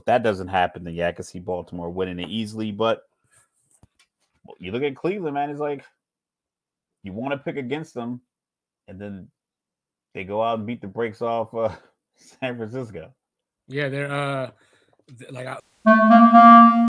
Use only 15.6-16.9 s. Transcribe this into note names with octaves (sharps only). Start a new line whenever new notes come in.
A3
A#3
A#3